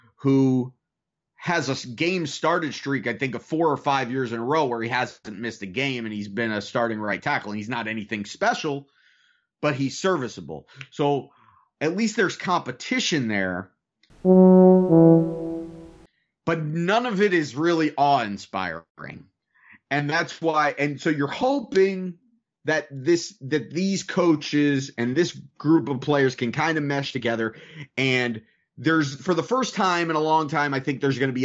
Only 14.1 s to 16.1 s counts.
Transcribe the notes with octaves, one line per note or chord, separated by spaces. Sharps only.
F#3
E3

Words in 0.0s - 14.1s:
who has a game started streak, I think, of four or five years in a row where he hasn't missed a game and he's been a starting right tackle. And he's not anything special, but he's serviceable. So at least there's competition there,